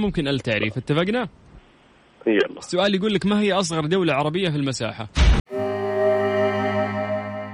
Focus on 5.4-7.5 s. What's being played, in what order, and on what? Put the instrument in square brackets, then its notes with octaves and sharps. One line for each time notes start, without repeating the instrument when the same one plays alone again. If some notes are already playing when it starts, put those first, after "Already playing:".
[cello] G#2 C4 [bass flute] G4 [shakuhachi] D#5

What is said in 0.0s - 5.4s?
ممكن التعريف اتفقنا؟ يلا. السؤال يقول لك ما هي أصغر دولة عربية في المساحة؟